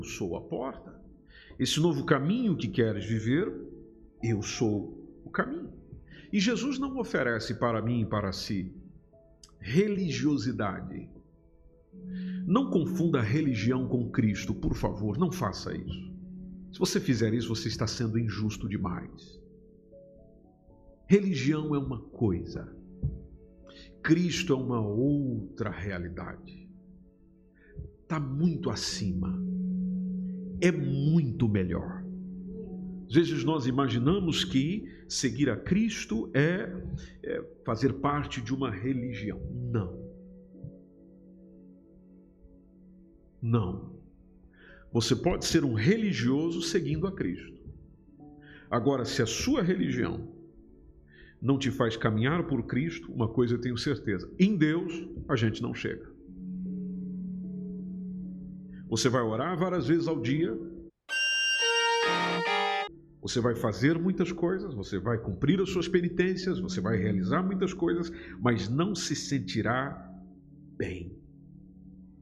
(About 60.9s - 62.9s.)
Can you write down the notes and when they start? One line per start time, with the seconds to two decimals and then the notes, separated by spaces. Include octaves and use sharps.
61.09 G6 F7
61.61 A#4
62.04 F3 D#4 G#4
62.47 G#4 D5 G5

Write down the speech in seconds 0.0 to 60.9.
sou a porta. Esse novo caminho que queres viver, eu sou o caminho. E Jesus não oferece para mim e para si religiosidade. Não confunda religião com Cristo, por favor, não faça isso. Se você fizer isso, você está sendo injusto demais. Religião é uma coisa, Cristo é uma outra realidade. Está muito acima, é muito melhor. Às vezes nós imaginamos que seguir a Cristo é, é fazer parte de uma religião. Não. Não. Você pode ser um religioso seguindo a Cristo. Agora, se a sua religião não te faz caminhar por Cristo, uma coisa eu tenho certeza: em Deus a gente não chega. Você vai orar várias vezes ao dia,